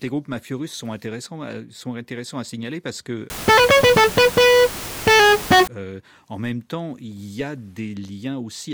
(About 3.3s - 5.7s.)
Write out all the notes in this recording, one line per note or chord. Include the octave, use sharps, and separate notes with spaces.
A4
B4
C#5
B4
A4
B4
B4
A4
G#4
F#4